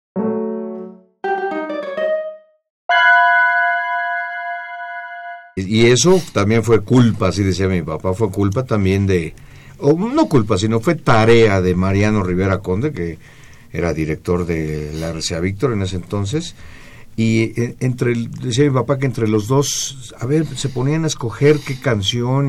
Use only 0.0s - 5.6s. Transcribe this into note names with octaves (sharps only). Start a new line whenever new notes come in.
F#3 A3
G4
G4
D#4
D5
C#5
D#5
F5 B5 F#6 G#6 C7